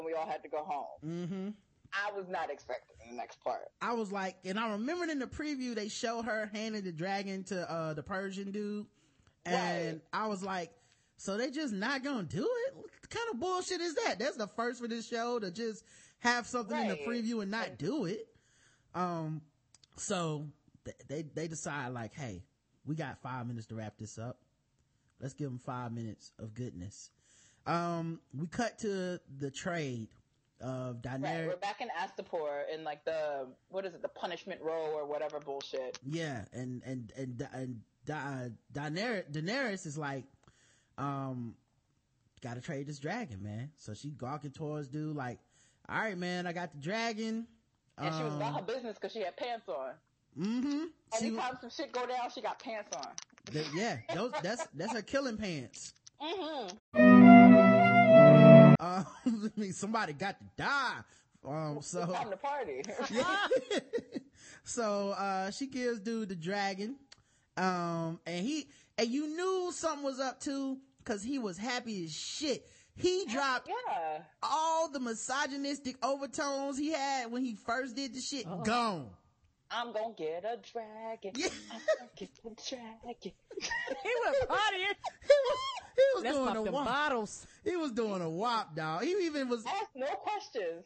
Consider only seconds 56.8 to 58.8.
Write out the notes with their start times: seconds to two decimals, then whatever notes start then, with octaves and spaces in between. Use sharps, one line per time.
56.96 B2 G3 B3 D#5
57.25 F5
57.52 E5
57.81 F5
58.09 D3 F#3 A#3 E5
58.37 E5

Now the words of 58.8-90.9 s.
Uh, I mean, somebody got to die. Um, so Time to party. so uh she gives dude the dragon um and he and you knew something was up too because he was happy as shit he dropped yeah. all the misogynistic overtones he had when he first did the shit gone I'm gonna get a dragon. Yeah. I'm gonna get a dragon. He was partying. he was he was Let's doing pop a wop bottles. he was doing a wop dog he even was Ask no questions.